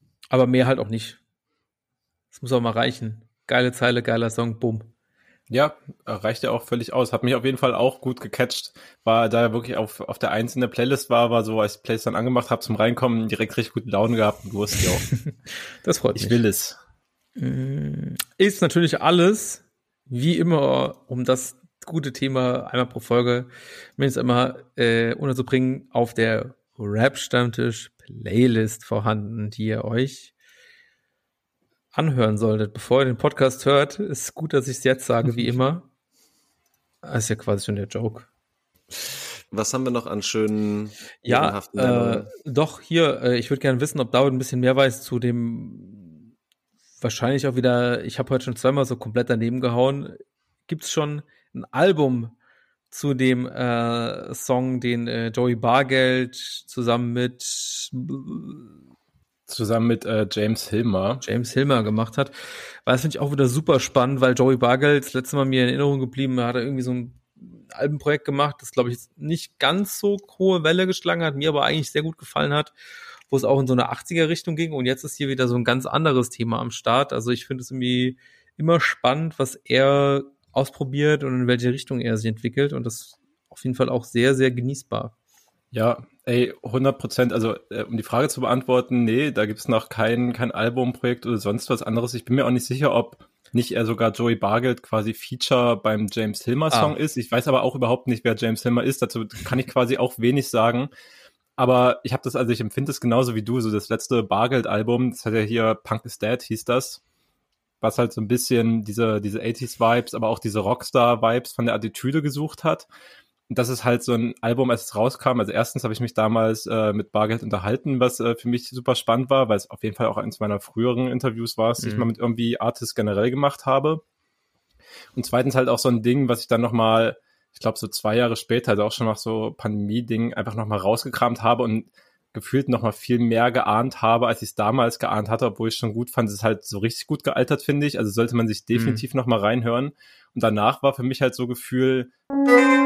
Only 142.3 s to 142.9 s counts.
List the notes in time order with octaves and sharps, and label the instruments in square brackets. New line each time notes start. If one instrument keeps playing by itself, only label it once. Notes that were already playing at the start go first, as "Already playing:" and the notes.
Already playing: [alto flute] C#4
[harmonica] B3
C4
C4